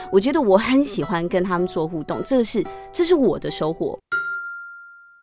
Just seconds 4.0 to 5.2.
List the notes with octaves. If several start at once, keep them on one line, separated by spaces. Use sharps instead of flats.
F6